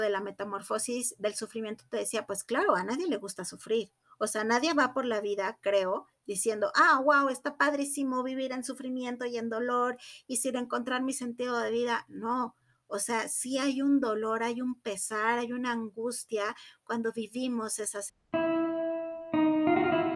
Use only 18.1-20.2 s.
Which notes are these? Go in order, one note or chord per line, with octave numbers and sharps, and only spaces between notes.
E4
D#4
F4
F#4
F4
E4